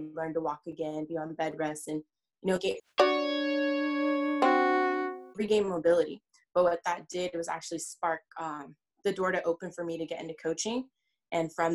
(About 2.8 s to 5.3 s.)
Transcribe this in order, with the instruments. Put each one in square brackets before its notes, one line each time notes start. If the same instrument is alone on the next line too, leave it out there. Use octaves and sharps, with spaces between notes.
[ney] D4 [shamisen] F#4 D5 [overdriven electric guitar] C#5
[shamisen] C4 [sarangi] F#4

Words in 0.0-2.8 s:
learn to walk again, be on bed rest, and you know, get,